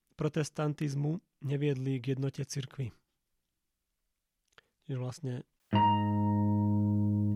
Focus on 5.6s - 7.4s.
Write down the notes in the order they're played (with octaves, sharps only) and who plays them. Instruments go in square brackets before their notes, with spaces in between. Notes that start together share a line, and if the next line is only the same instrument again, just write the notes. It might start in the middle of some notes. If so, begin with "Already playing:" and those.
[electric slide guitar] G#2 A#5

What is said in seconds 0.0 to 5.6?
protestantizmu neviedli k jednote cirkvy. Čiže vlastne